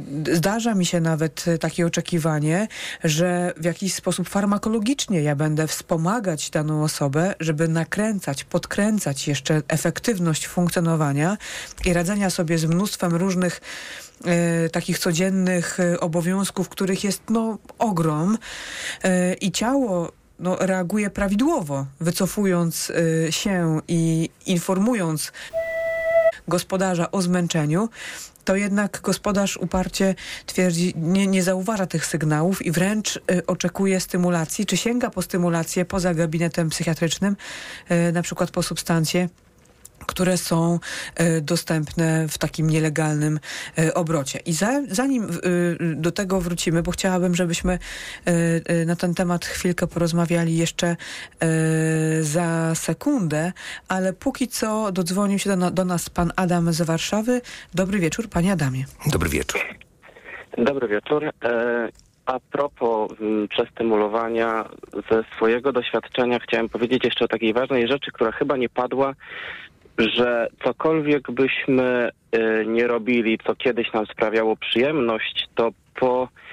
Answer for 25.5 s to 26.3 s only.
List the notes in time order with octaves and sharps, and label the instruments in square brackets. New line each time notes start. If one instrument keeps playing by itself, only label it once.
[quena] E5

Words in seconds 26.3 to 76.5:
gospodarza o zmęczeniu, to jednak gospodarz uparcie twierdzi, nie, nie zauważa tych sygnałów i wręcz y, oczekuje stymulacji, czy sięga po stymulację poza gabinetem psychiatrycznym, y, na przykład po substancje które są e, dostępne w takim nielegalnym e, obrocie. I za, zanim e, do tego wrócimy, bo chciałabym, żebyśmy e, na ten temat chwilkę porozmawiali jeszcze za sekundę, ale póki co dodzwonił się do, do nas pan Adam z Warszawy. Dobry wieczór, panie Adamie. Dobry wieczór. Dobry wieczór. A propos przestymulowania, ze swojego doświadczenia chciałem powiedzieć jeszcze o takiej ważnej rzeczy, która chyba nie padła, że cokolwiek byśmy e, nie robili, co kiedyś nam sprawiało przyjemność, to po